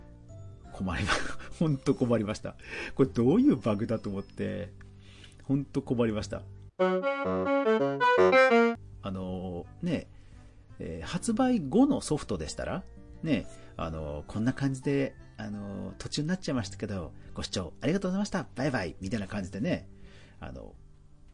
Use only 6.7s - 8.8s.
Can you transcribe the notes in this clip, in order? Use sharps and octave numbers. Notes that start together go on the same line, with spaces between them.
F#3
C#4
F#2
C#4
A3
C#3
B4
F#2
C4
A#3